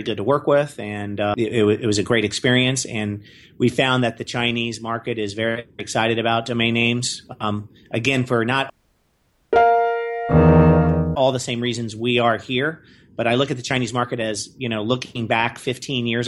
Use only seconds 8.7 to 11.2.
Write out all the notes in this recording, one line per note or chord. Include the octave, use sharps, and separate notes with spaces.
A#4 F5
E2 D#3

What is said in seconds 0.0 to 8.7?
good to work with, and uh, it, it, was a great experience. And we found that the Chinese market is very excited about domain names. Um, again, for not